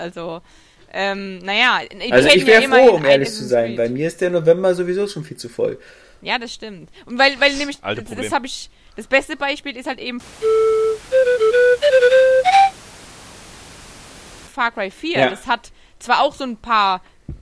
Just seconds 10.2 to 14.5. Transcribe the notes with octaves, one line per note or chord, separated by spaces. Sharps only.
A4
C5
B4
A4
B4
D5
C5
B4
C5
F#5
G5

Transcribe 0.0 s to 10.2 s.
Also, ähm, naja. Also ich wäre ja froh, um ehrlich zu sein. Bei mir ist der November sowieso schon viel zu voll. Ja, das stimmt. Und weil, weil nämlich, Alte das, das habe ich, das beste Beispiel ist halt eben